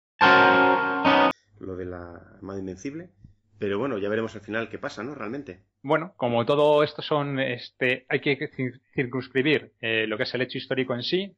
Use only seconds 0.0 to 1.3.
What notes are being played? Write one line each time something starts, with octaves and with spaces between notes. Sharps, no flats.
C#4 F#4 A#4 C5 A5
B3 C#4 D#4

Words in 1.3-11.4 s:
lo de la Armada Invencible. Pero bueno, ya veremos al final qué pasa, ¿no? Realmente. Bueno, como todo esto son, este, hay que circunscribir eh, lo que es el hecho histórico en sí.